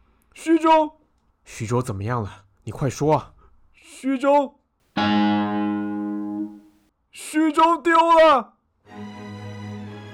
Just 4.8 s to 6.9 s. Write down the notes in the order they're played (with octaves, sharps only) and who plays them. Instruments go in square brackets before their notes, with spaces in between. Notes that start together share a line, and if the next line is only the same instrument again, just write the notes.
[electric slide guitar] G#3 D#4 G#5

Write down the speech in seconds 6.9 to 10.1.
徐州丢了。